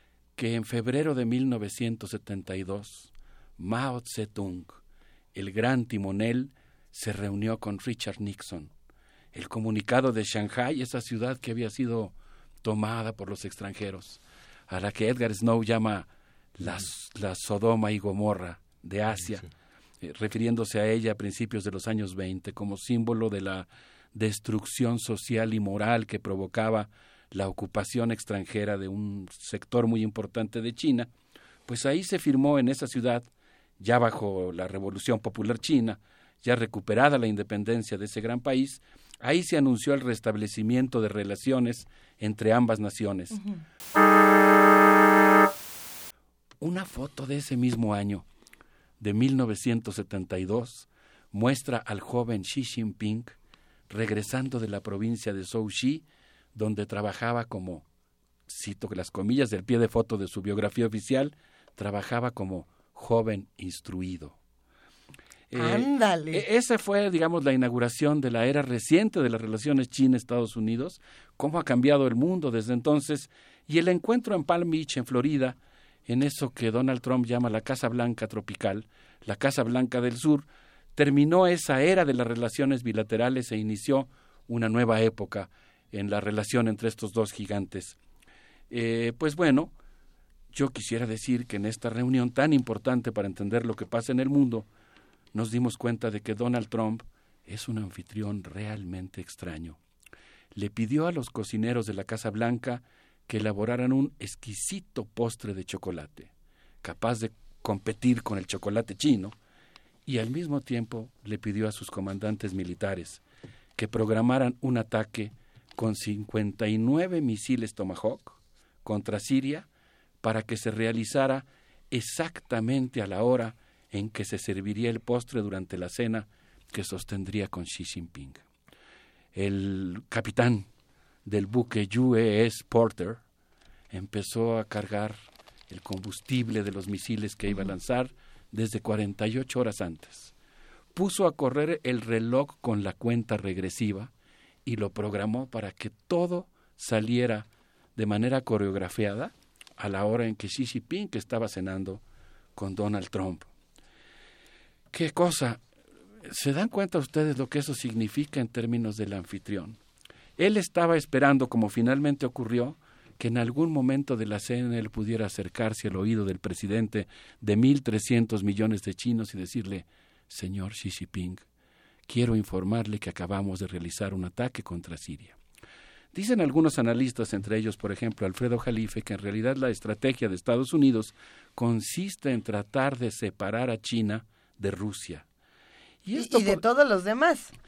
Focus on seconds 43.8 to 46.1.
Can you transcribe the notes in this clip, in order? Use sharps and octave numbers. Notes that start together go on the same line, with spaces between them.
G3 D#4 G#4 A4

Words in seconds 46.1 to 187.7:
Una foto de ese mismo año, de 1972, muestra al joven Xi Jinping regresando de la provincia de Zhouxi, donde trabajaba como, cito las comillas del pie de foto de su biografía oficial, trabajaba como joven instruido. Eh, Ándale. E-, esa fue, digamos, la inauguración de la era reciente de las relaciones China-Estados Unidos, cómo ha cambiado el mundo desde entonces, y el encuentro en Palm Beach, en Florida, en eso que Donald Trump llama la Casa Blanca tropical, la Casa Blanca del Sur, terminó esa era de las relaciones bilaterales e inició una nueva época en la relación entre estos dos gigantes. Eh, pues bueno, yo quisiera decir que en esta reunión tan importante para entender lo que pasa en el mundo, nos dimos cuenta de que Donald Trump es un anfitrión realmente extraño. Le pidió a los cocineros de la Casa Blanca que elaboraran un exquisito postre de chocolate, capaz de competir con el chocolate chino, y al mismo tiempo le pidió a sus comandantes militares que programaran un ataque con 59 misiles Tomahawk contra Siria para que se realizara exactamente a la hora en que se serviría el postre durante la cena que sostendría con Xi Jinping. El capitán del buque UES Porter empezó a cargar el combustible de los misiles que iba a lanzar desde 48 horas antes. Puso a correr el reloj con la cuenta regresiva y lo programó para que todo saliera de manera coreografiada a la hora en que Xi Jinping estaba cenando con Donald Trump ¿Qué cosa? ¿Se dan cuenta ustedes lo que eso significa en términos del anfitrión? Él estaba esperando, como finalmente ocurrió, que en algún momento de la cena él pudiera acercarse al oído del presidente de 1.300 millones de chinos y decirle, Señor Xi Jinping, quiero informarle que acabamos de realizar un ataque contra Siria. Dicen algunos analistas, entre ellos, por ejemplo, Alfredo Jalife, que en realidad la estrategia de Estados Unidos consiste en tratar de separar a China de Rusia. Y, esto de todos los demás,